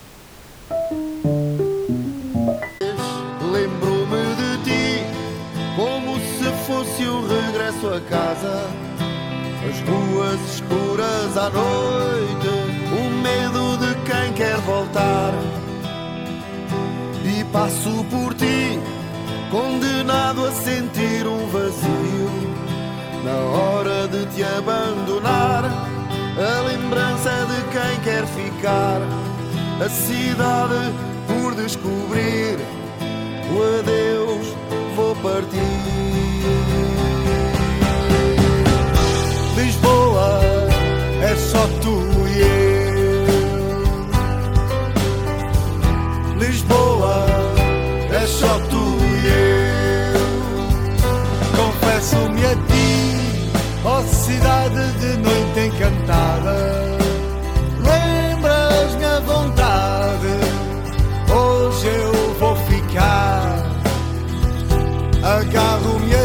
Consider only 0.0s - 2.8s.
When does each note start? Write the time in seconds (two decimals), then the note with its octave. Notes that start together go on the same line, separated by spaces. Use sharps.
0.71 E5
0.91 D#4
1.24 D3
1.59 G4
1.89 B2
2.05 C#4
2.21 C4
2.34 A#2
2.48 D#5
2.62 B6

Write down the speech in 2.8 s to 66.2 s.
Lembro-me de ti como se fosse um regresso a casa. As ruas escuras à noite, o medo de quem quer voltar. E passo por ti, condenado a sentir um vazio. Na hora de te abandonar, a lembrança de quem quer ficar. A cidade por descobrir, o adeus vou partir. Lisboa é só tu e eu. Lisboa é só tu e eu. Confesso-me a ti, ó cidade de noite encantada.